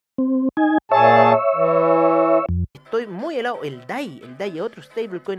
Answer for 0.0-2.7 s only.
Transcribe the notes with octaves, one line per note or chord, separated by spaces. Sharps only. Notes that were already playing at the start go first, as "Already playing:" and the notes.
C4
D#4 G#5
A#2 G#4 C#5 E5 A5
E3
F2